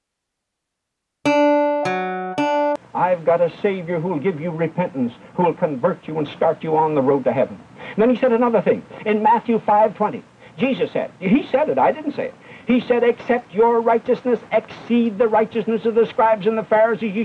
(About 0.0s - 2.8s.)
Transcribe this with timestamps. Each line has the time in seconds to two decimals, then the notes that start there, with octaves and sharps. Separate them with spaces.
1.25 D4
1.85 F#3
2.38 D4